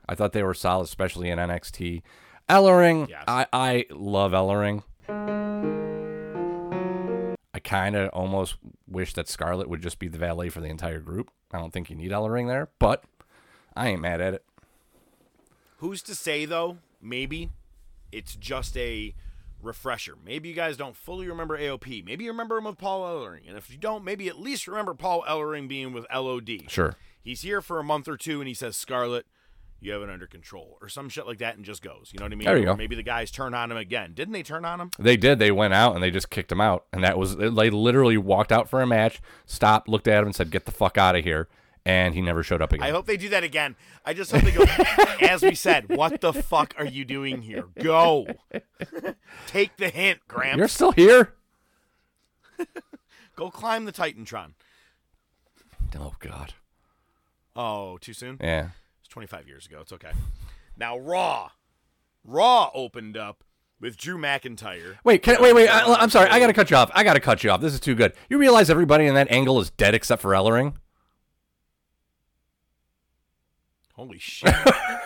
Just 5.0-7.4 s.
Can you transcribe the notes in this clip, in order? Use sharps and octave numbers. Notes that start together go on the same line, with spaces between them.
G#3
G#3
D#3
F3
F#3
A#3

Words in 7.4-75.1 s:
I kind of almost wish that Scarlett would just be the valet for the entire group. I don't think you need Ellering there, but I ain't mad at it. Who's to say though? Maybe it's just a refresher. Maybe you guys don't fully remember AOP. Maybe you remember him with Paul Ellering, and if you don't, maybe at least remember Paul Ellering being with LOD. Sure. He's here for a month or two, and he says, Scarlett, you have it under control," or some shit like that, and just goes. You know what I mean? There you Or go. Maybe the guys turn on him again. Didn't they turn on him? They did. They went out and they just kicked him out. And that was, they literally walked out for a match, stopped, looked at him, and said, get the fuck out of here. And he never showed up again. I hope they do that again. I just hope they go. as we said, what the fuck are you doing here? Go. Take the hint, Gramps. You're still here? Go climb the Titantron. Oh, God. Oh, too soon? Yeah. It's 25 years ago. It's okay. Now, Raw. Raw opened up with Drew McIntyre. Wait, can, wait, wait. I, I'm sorry. I got to oh. cut you off. I got to cut you off. This is too good. You realize everybody in that angle is dead except for Ellering? Holy shit.